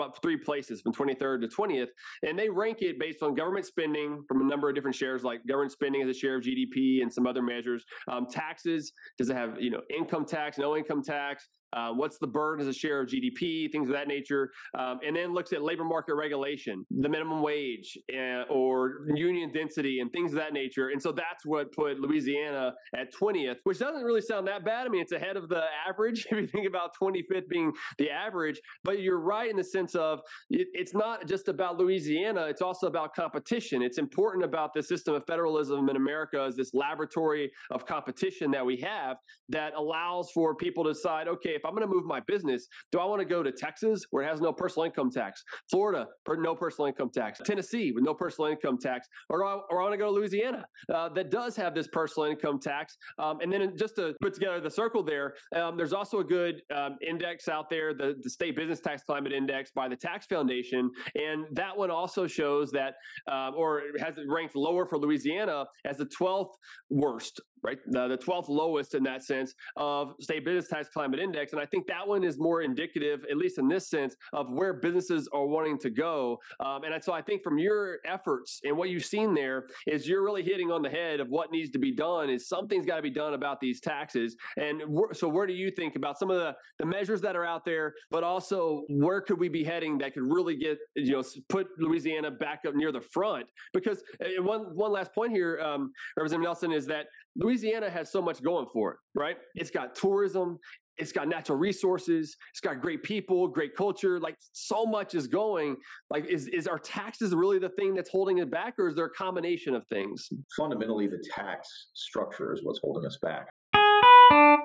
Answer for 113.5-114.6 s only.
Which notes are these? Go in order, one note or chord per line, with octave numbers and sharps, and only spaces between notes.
G#4
B4
D4